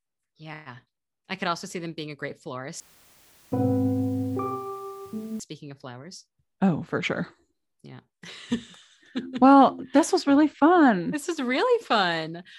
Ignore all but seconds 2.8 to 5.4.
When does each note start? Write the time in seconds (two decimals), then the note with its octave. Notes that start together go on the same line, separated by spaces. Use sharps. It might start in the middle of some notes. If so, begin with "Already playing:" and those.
3.52 G#2 B2 C4 B4 F#5
4.37 G4 D6
5.13 A3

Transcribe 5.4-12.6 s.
Speaking of flowers. Oh, for sure. Yeah. well, this was really fun. This is really fun.